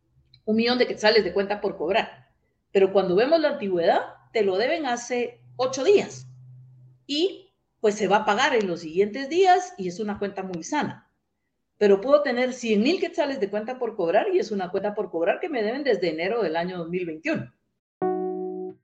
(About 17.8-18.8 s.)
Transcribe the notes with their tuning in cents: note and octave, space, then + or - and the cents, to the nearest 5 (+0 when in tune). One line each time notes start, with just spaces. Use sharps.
F#3 +5 D#4 +30 F#4 +0